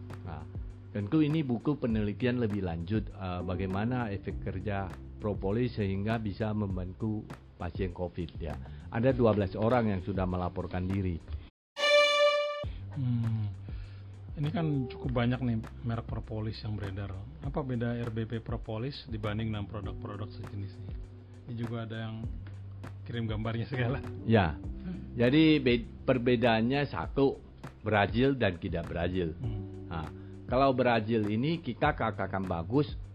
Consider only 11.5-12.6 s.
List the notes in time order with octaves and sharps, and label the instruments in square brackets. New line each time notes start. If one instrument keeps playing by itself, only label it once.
[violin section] D5